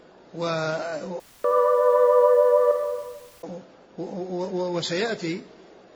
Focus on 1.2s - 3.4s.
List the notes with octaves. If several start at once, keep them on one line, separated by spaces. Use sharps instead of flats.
B4 D5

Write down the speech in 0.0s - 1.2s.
و